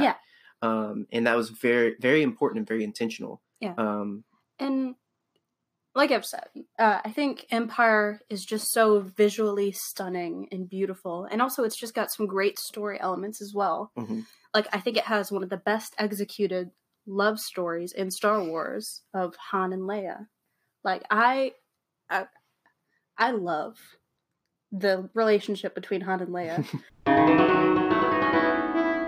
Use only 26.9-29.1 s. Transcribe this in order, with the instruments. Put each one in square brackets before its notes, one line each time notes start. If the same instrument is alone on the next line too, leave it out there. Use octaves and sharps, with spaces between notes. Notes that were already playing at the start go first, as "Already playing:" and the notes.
[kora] C#3 [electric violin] D#4
[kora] D#3
E3
F#3
[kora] D#3 [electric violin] F#4
[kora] F#3
[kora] A3 [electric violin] E4
[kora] B3
D#4
C#4
[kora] B3 [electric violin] E4
[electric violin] E4